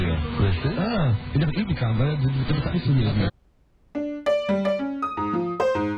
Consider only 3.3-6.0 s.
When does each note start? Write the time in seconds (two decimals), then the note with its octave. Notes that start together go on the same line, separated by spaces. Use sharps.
3.95 D4
4.26 D5
4.49 G3
4.65 D5
4.79 C#4
5.02 D#6
5.17 G#2
5.33 F3
5.60 C5
5.75 G#2